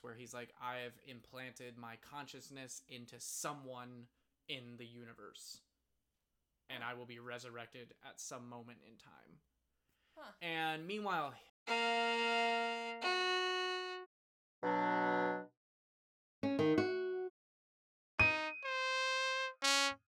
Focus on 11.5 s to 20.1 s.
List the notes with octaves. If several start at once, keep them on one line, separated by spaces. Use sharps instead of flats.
A#3 F5
F#4
B2 F#3 D4
C#4
D#3
F#4
D#4 D#7
C5
C#4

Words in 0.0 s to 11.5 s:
where he's like, I have implanted my consciousness into someone in the universe. And I will be resurrected at some moment in time. Huh. And meanwhile,